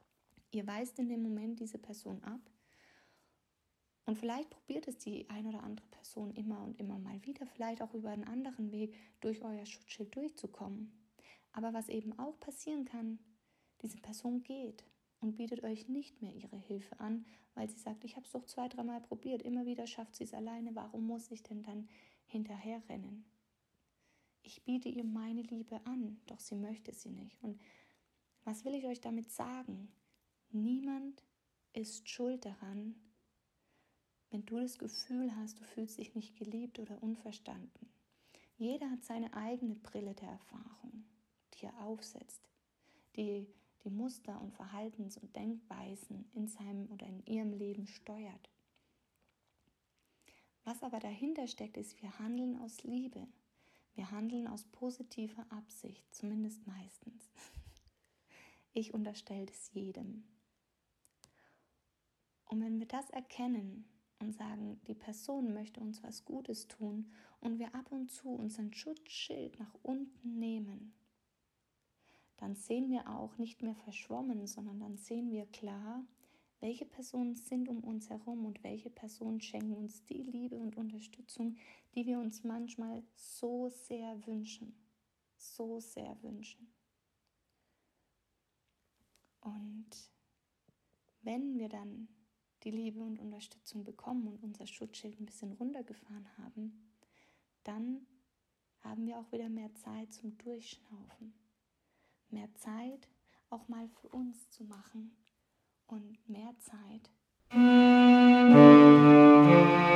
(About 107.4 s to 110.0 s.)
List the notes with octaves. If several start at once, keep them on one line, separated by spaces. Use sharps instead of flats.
B3
D3
D3
F3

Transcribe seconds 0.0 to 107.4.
Ihr weist in dem Moment diese Person ab. Und vielleicht probiert es die ein oder andere Person immer und immer mal wieder, vielleicht auch über einen anderen Weg durch euer Schutzschild durchzukommen. Aber was eben auch passieren kann, diese Person geht und bietet euch nicht mehr ihre Hilfe an, weil sie sagt, ich habe es doch zwei, dreimal probiert, immer wieder schafft sie es alleine, warum muss ich denn dann hinterherrennen? Ich biete ihr meine Liebe an, doch sie möchte sie nicht. Und was will ich euch damit sagen? Niemand ist schuld daran, wenn du das Gefühl hast, du fühlst dich nicht geliebt oder unverstanden. Jeder hat seine eigene Brille der Erfahrung, die er aufsetzt, die die Muster und Verhaltens- und Denkweisen in seinem oder in ihrem Leben steuert. Was aber dahinter steckt, ist, wir handeln aus Liebe. Wir handeln aus positiver Absicht, zumindest meistens. Ich unterstelle es jedem. Und wenn wir das erkennen und sagen, die Person möchte uns was Gutes tun und wir ab und zu unseren Schutzschild nach unten nehmen, dann sehen wir auch nicht mehr verschwommen, sondern dann sehen wir klar, welche Personen sind um uns herum und welche Personen schenken uns die Liebe und Unterstützung, die wir uns manchmal so sehr wünschen, so sehr wünschen. Und wenn wir dann die Liebe und Unterstützung bekommen und unser Schutzschild ein bisschen runtergefahren haben, dann haben wir auch wieder mehr Zeit zum Durchschnaufen. Mehr Zeit auch mal für uns zu machen und mehr Zeit